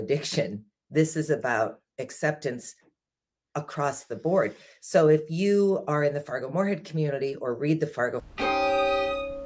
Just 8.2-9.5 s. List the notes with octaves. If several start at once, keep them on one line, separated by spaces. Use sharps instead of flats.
C#4 D#4 G4 C5 G5 D#6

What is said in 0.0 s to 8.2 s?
addiction. This is about acceptance across the board. So if you are in the Fargo Moorhead community or read the Fargo